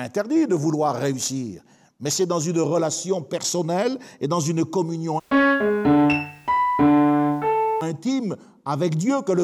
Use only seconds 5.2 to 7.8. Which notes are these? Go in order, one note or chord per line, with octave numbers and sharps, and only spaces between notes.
C#4
G#3
D3
E7
B5
D3
A4